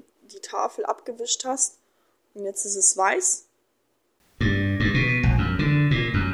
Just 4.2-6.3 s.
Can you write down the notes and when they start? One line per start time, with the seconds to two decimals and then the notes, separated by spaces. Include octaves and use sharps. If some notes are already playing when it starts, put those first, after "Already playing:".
4.41 G2
4.80 G2
4.94 B2
5.23 A#1
5.38 F#2
5.59 D3
5.91 A#2
6.14 F#2